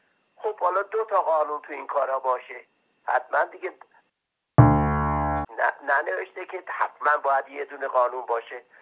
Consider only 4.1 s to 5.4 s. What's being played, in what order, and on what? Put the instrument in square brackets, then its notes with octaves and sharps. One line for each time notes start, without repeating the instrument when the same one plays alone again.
[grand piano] D2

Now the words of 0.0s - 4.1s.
خب حالا دو تا قانون تو این کارا باشه. حتما دیگه